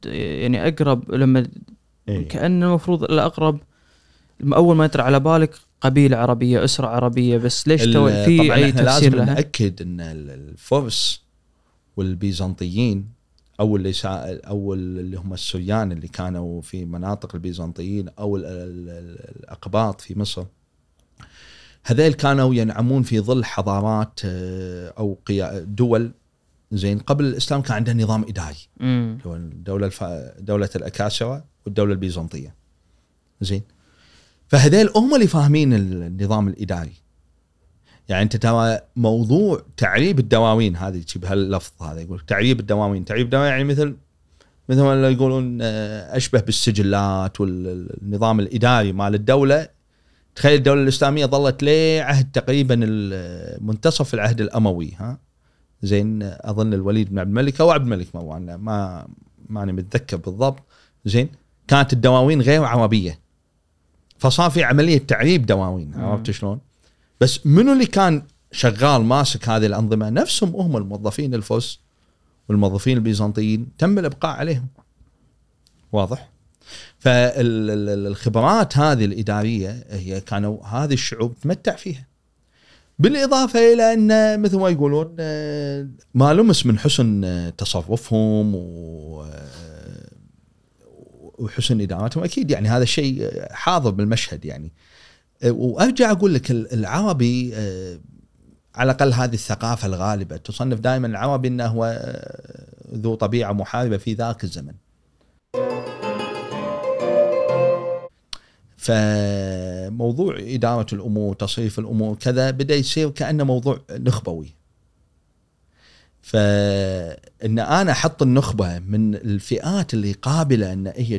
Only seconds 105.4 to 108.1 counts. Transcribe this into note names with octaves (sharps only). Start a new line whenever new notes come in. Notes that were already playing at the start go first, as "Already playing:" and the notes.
B2 B3 C5
A4
G#4
A2 G#3 C4 A4
G#4
G#4
E2 D3 G#3 A4
C5
A2 F3 G#3 B3 D5
C5
C3 F3 A3 C5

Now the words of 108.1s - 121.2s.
فموضوع إدارة الأمور تصريف الأمور كذا بدأ يصير كأنه موضوع نخبوي. فإن أنا أحط النخبة من الفئات اللي قابلة إن هي